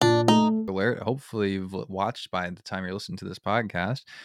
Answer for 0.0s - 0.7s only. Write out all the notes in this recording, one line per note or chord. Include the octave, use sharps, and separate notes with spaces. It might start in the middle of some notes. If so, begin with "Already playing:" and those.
A#2 D4
A3 D#4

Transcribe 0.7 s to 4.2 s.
alert! Hopefully, you've watched by the time you're listening to this podcast.